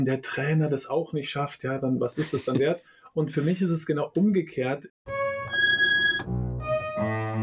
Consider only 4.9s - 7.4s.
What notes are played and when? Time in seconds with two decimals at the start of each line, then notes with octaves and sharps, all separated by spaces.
5.09 C#5
5.53 G#6
6.23 B1
6.62 D#5
6.98 A2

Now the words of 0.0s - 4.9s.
der Trainer das auch nicht schafft, ja, dann was ist das dann wert? Und für mich ist es genau umgekehrt.